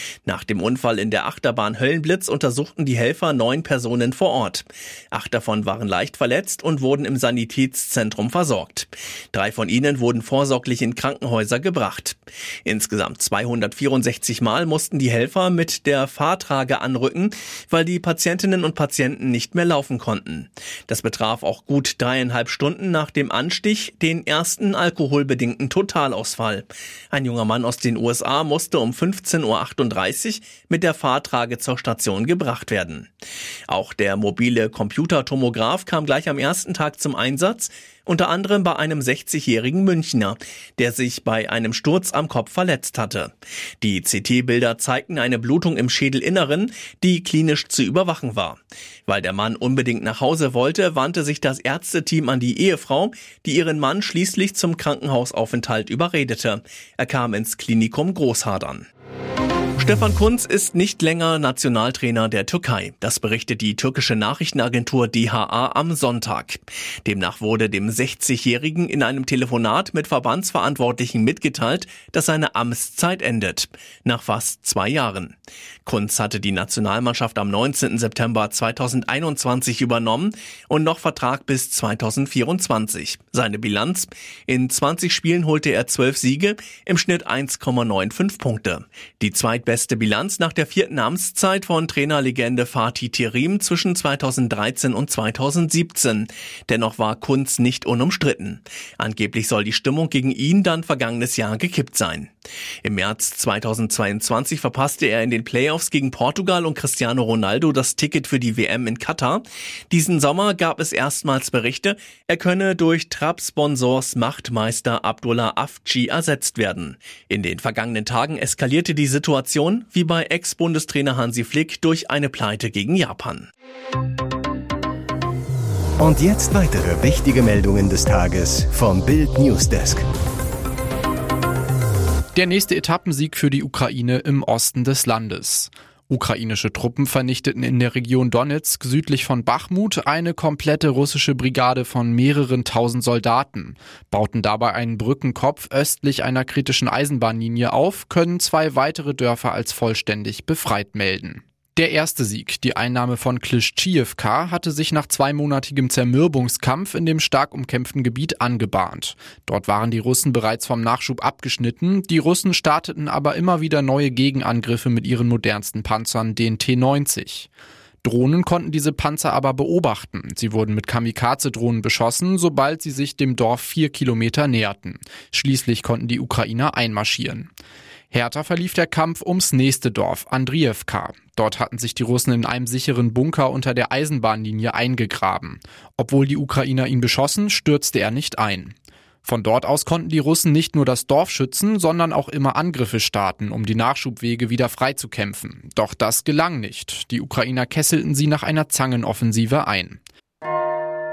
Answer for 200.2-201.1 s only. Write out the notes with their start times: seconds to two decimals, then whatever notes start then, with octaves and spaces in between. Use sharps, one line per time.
200.42 D#3 F4